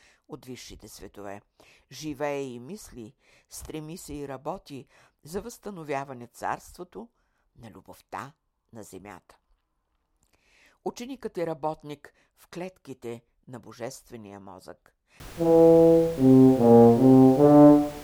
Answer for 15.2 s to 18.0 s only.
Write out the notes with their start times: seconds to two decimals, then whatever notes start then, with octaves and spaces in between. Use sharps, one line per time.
15.39 E3
16.18 C3
16.57 A#2
16.97 C3
17.37 D3